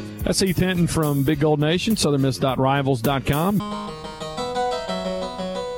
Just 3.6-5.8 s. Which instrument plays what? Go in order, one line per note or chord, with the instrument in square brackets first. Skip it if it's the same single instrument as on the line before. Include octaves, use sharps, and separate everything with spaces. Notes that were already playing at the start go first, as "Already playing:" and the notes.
Already playing: [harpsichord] G#3
D#3
D#3
D#3
D#3 D#5
B3 E5
B3 F#5
D#4 E5
F#3 E5
F#3
B3
F#3
B3